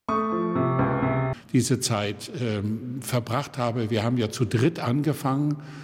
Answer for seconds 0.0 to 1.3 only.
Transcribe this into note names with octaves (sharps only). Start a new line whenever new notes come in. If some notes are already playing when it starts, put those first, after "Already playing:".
A3 C#6 D#6
F3
C3
C#2
C3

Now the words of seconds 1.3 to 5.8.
diese Zeit ähm, verbracht habe. Wir haben ja zu dritt angefangen